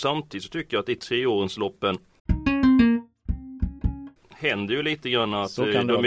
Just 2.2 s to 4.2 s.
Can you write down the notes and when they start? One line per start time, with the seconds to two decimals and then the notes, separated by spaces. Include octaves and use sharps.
2.29 D#4
2.46 C#4
2.63 C4
2.79 A#3
3.29 C4
3.62 C#4
3.84 C#4